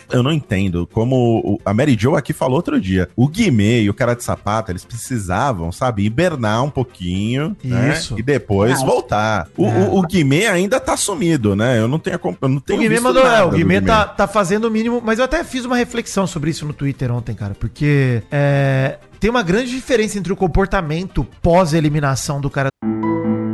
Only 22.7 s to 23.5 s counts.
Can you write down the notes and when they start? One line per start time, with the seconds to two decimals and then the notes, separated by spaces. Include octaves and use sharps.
22.82 A2
23.03 E3 B5
23.24 A2